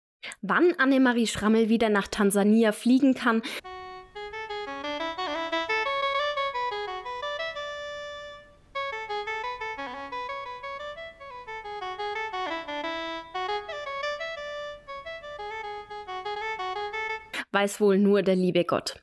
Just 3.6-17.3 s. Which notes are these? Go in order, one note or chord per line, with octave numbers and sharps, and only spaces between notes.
F#4
G#4
A4
G#4
C#4
D4
E4
F#4
D4
E4
E4
A4
C#5
C#5
C#5
D5
C#5
B4
G#4
F#4
B4
D5
E5
D5
C#5
A4
G#4
A4
B4
A4
C#4
B3
C#4
B4
C#5
B4
C#5
D5
E5
C#5
B4
A4
G#4
F#4
G#4
A4
F#4
D4
E4
D4
E4
F#4
G#4
E5
D5
C#5
D5
E5
D5
C#5
E5
D5
G#4
A4
G#4
G#4
F#4
G#4
G#4
A4
F#4
G#4
A4
A4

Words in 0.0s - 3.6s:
Wann Annemarie Schrammel wieder nach Tansania fliegen kann,